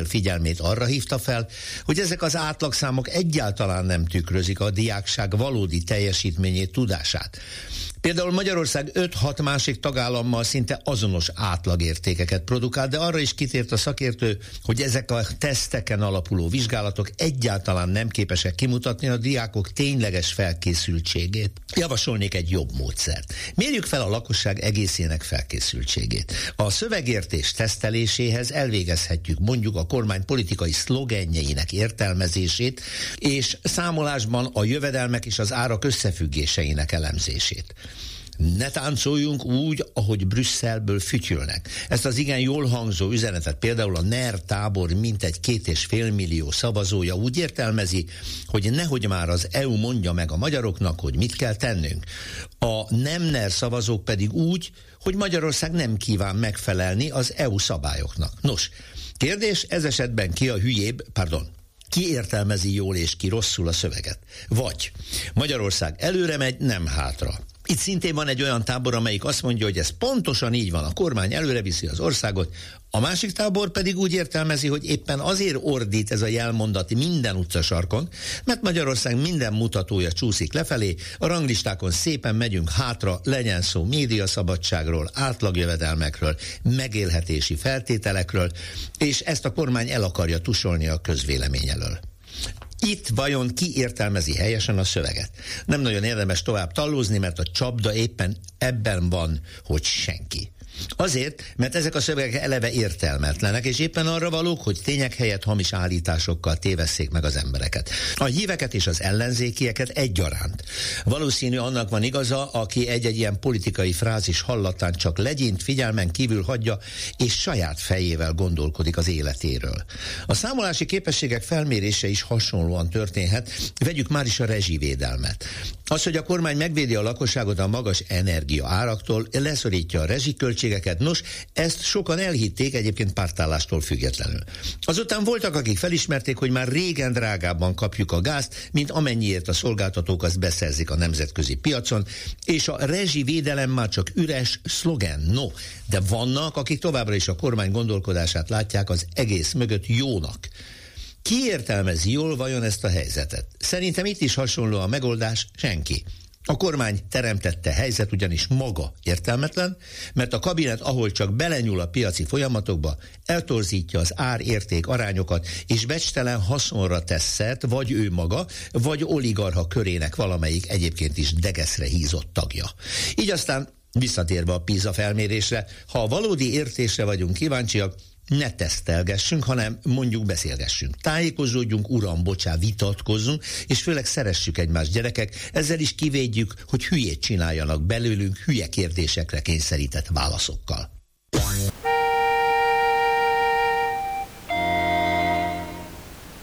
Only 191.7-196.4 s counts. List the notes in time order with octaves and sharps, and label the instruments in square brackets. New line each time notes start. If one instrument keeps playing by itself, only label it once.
[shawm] A#4 [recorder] G5
[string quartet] F2 D#4 [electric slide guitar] F5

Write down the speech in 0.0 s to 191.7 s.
figyelmét arra hívta fel, hogy ezek az átlagszámok egyáltalán nem tükrözik a diákság valódi teljesítményét, tudását. Például Magyarország 5-6 másik tagállammal szinte azonos átlagértékeket produkál, de arra is kitért a szakértő, hogy ezek a teszteken alapuló vizsgálatok egyáltalán nem képesek kimutatni a diákok tényleges felkészültségét. Javasolnék egy jobb módszert. Mérjük fel a lakosság egészének felkészültségét. A szövegértés teszteléséhez elvégezhetjük mondjuk a kormány politikai szlogenjeinek értelmezését, és számolásban a jövedelmek és az árak összefüggéseinek elemzését. Ne táncoljunk úgy, ahogy Brüsszelből fütyülnek. Ezt az igen jól hangzó üzenetet például a NER tábor mintegy két és fél millió szavazója úgy értelmezi, hogy nehogy már az EU mondja meg a magyaroknak, hogy mit kell tennünk. A nem NER szavazók pedig úgy, hogy Magyarország nem kíván megfelelni az EU szabályoknak. Nos, kérdés ez esetben ki a hülyébb, pardon, ki értelmezi jól és ki rosszul a szöveget. Vagy Magyarország előre megy, nem hátra. Itt szintén van egy olyan tábor, amelyik azt mondja, hogy ez pontosan így van, a kormány előre viszi az országot, a másik tábor pedig úgy értelmezi, hogy éppen azért ordít ez a jelmondati minden utcasarkon, mert Magyarország minden mutatója csúszik lefelé, a ranglistákon szépen megyünk hátra, legyen szó médiaszabadságról, átlagjövedelmekről, megélhetési feltételekről, és ezt a kormány el akarja tusolni a közvélemény elől. Itt vajon ki értelmezi helyesen a szöveget? Nem nagyon érdemes tovább tallózni, mert a csapda éppen ebben van, hogy senki. Azért, mert ezek a szövegek eleve értelmetlenek, és éppen arra valók, hogy tények helyett hamis állításokkal tévesszék meg az embereket. A híveket és az ellenzékieket egyaránt. Valószínű annak van igaza, aki egy-egy ilyen politikai frázis hallatán csak legyint figyelmen kívül hagyja, és saját fejével gondolkodik az életéről. A számolási képességek felmérése is hasonlóan történhet. Vegyük már is a rezsivédelmet. Az, hogy a kormány megvédi a lakosságot a magas energia áraktól, leszorítja a rezsiköltséget, költségeket. Nos, ezt sokan elhitték egyébként pártállástól függetlenül. Azután voltak, akik felismerték, hogy már régen drágábban kapjuk a gázt, mint amennyiért a szolgáltatók azt beszerzik a nemzetközi piacon, és a rezsivédelem már csak üres szlogen. No, de vannak, akik továbbra is a kormány gondolkodását látják az egész mögött jónak. Ki értelmezi jól vajon ezt a helyzetet? Szerintem itt is hasonló a megoldás, senki. A kormány teremtette helyzet ugyanis maga értelmetlen, mert a kabinet, ahol csak belenyúl a piaci folyamatokba, eltorzítja az ár-érték arányokat, és becstelen haszonra tesz szert, vagy ő maga, vagy oligarha körének valamelyik egyébként is degeszre hízott tagja. Így aztán Visszatérve a PISA felmérésre, ha a valódi értésre vagyunk kíváncsiak, ne tesztelgessünk, hanem mondjuk beszélgessünk. Tájékozódjunk, uram, bocsá, vitatkozzunk, és főleg szeressük egymást gyerekek, ezzel is kivédjük, hogy hülyét csináljanak belőlünk hülye kérdésekre kényszerített válaszokkal.